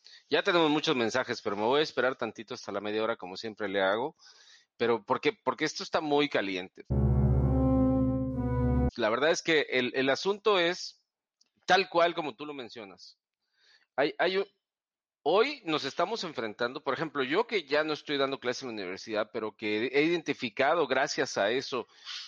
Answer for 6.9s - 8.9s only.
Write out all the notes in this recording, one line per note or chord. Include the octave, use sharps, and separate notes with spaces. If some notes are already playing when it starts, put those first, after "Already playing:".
Already playing: C#2 B2
C4
C#2 B2 B3